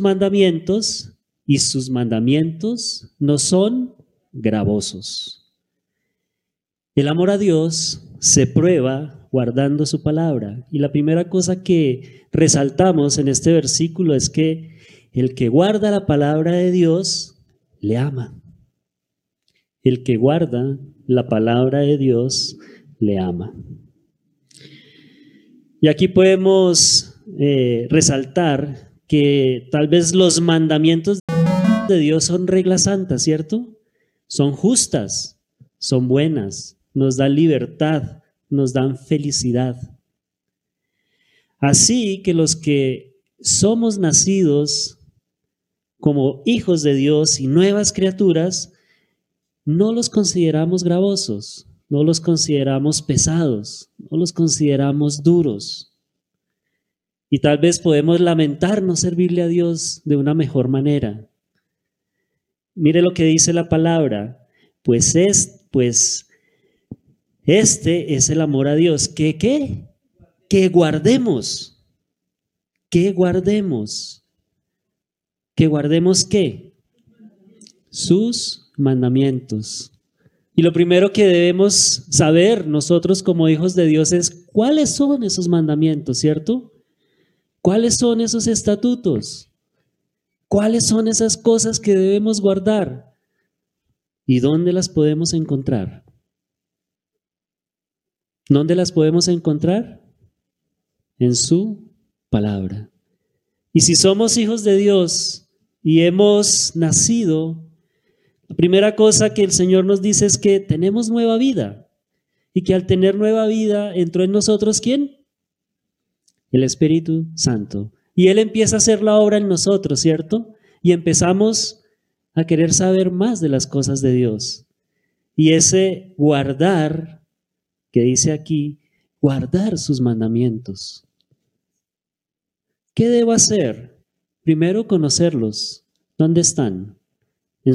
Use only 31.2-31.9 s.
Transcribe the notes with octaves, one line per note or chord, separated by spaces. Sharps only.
E3
F#3
A3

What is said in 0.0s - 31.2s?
mandamientos y sus mandamientos no son gravosos. El amor a Dios se prueba guardando su palabra. Y la primera cosa que resaltamos en este versículo es que el que guarda la palabra de Dios le ama. El que guarda la palabra de Dios le ama. Y aquí podemos eh, resaltar que tal vez los mandamientos